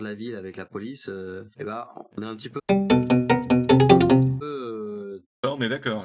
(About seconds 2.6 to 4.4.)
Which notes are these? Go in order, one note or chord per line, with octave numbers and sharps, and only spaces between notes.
G3
B2 A4
B2
B3 A#4
B2
C3 A4
G#4
F2 G4
F4
C3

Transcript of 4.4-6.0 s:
euh, Ça, on est d'accord.